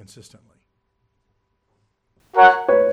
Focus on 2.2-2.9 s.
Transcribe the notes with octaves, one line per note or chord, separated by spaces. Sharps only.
F#4 A#4 C#5 F#5
B4 C#5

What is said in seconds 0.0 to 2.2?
consistently.